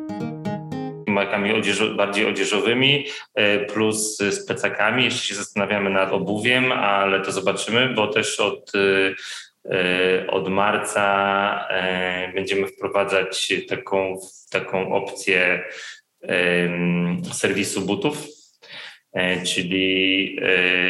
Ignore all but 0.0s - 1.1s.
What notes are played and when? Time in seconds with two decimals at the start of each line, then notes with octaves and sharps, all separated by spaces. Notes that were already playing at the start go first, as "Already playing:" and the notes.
Already playing: D#4
0.09 G#3
0.20 D#3 A#3
0.45 D#3 G#3
0.72 C4 G#4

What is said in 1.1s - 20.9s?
markami odzieżo, bardziej odzieżowymi, e, plus z plecakami. Jeszcze się zastanawiamy nad obuwiem, ale to zobaczymy, bo też od, e, od marca będziemy wprowadzać taką, taką opcję serwisu butów. Czyli